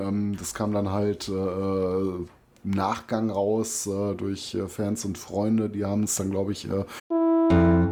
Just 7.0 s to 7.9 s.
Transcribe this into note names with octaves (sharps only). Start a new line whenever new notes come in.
E4
F2